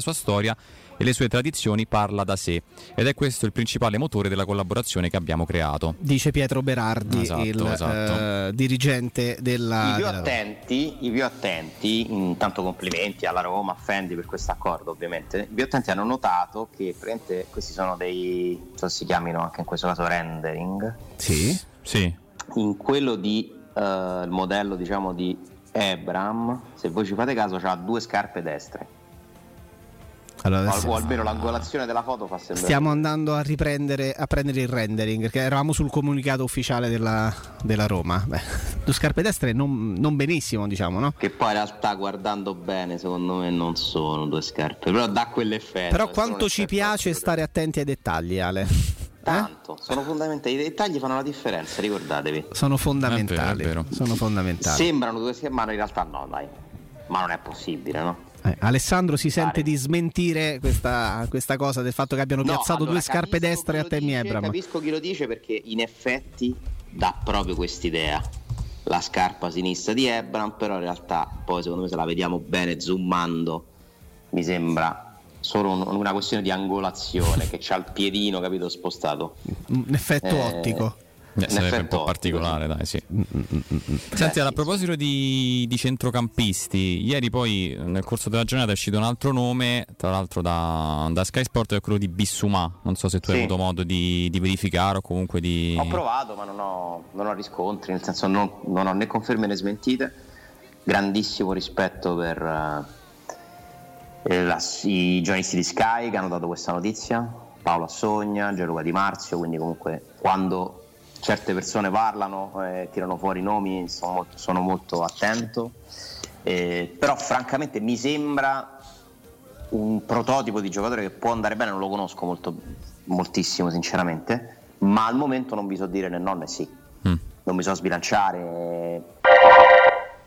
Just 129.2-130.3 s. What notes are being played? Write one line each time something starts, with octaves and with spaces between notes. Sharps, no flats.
C5 D5 F5 G5 A#5 B5